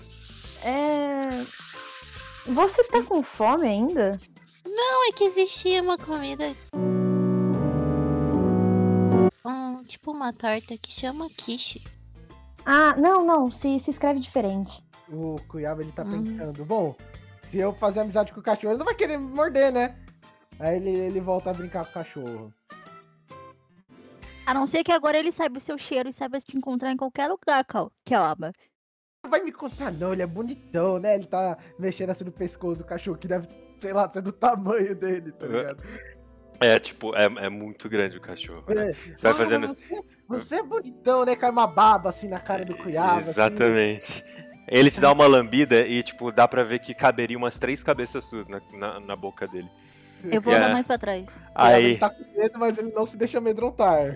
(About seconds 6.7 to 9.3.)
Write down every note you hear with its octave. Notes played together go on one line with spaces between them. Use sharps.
B2 F#3 D4
D#2 D3 G#3 B3 D4
G#2 F#3 B3
A#2 F#3 A#3 D4 F#4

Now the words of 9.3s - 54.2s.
um, tipo uma torta que chama quiche. Ah, não, não, se, se escreve diferente. O Cuiaba ele tá Hum. pensando: Bom, se eu fazer amizade com o cachorro, ele não vai querer me morder, né? Aí ele, ele volta a brincar com o cachorro. A não ser que agora ele saiba o seu cheiro e saiba te encontrar em qualquer lugar, Cal. Que aba. Não vai me encontrar, não, ele é bonitão, né? Ele tá mexendo assim no pescoço do cachorro, que deve, sei lá, ser do tamanho dele, tá ligado? É, tipo, é, é muito grande o cachorro. né? É. Você vai Ah, fazendo. Você, você é bonitão, né? Cai uma baba assim na cara do Cuiaba. assim. Exatamente. Ele te dá uma lambida e, tipo, dá pra ver que caberia umas três cabeças suas na, na, na boca dele. Eu vou Yeah. andar mais pra trás. Aí Ele tá com medo, mas ele não se deixa amedrontar.